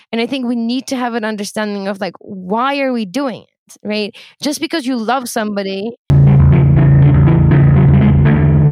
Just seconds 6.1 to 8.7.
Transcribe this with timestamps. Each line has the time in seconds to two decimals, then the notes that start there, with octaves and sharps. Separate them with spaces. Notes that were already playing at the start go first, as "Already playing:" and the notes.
Already playing: E2 C#3
6.27 G3
6.39 E2
6.52 F3
6.76 C#3 E3
7.02 D3
7.14 E2
7.27 E3
7.51 C#3 F3
7.76 F#3
7.88 E2
7.94 G3
8.01 G#3
8.25 D3 A3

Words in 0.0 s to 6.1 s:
And i think we need to have an understanding of like why are we doing it right? Just because you love somebody